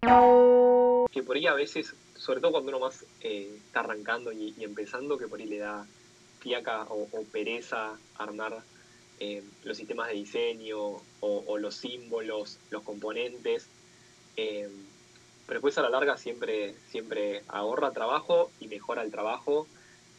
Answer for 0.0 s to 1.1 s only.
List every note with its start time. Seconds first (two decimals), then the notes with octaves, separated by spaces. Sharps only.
0.03 A#3
0.07 B3 F#5 A#5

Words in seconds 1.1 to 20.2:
por ahí a veces, sobre todo cuando uno más eh, está arrancando y, empezando, que por ahí le da fiaca o, pereza armar eh, los sistemas de diseño o, los símbolos, los componentes. Eh, pero después a la larga siempre, siempre ahorra trabajo y mejora el trabajo